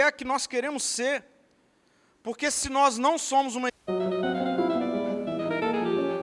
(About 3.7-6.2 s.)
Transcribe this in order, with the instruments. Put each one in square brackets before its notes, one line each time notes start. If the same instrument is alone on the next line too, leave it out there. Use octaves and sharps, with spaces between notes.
[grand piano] F#3 [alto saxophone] D#5
[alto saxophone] E5
[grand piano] F#3
[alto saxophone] D#5
[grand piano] C4 [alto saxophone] F#5
[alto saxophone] F5
[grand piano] C4
[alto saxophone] F5
[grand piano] E4 [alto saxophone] F5
[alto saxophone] E5
[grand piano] B3
[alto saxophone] D5
[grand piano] G#3
G#3
[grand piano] E3 [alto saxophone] E5
[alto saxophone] D#5
[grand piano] D#4
[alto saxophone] A#4
[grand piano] A#3 [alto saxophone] A4
[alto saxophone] G#4
[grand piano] F3
[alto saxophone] G4
[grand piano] C#4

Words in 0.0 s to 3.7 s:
é a que nós queremos ser, porque se nós não somos uma